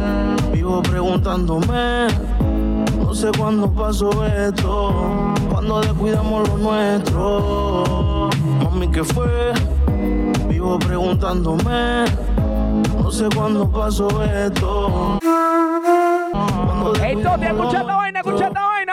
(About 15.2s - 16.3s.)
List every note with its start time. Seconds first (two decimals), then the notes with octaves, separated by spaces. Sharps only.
15.22 E4
15.83 F4